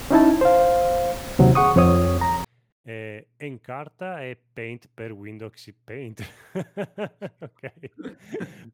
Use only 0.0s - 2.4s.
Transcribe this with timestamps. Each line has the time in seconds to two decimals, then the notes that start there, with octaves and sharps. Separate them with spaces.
0.11 C#4 D#4 E4 A5
0.41 C5 F5
1.39 D#2 C3 F#3
1.55 G#4 F#5 C#6 D#6
1.76 F2 C4 C#5 D#6
2.21 A#5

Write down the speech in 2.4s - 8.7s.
eh, Encarta e Paint per Windows. Paint. ok.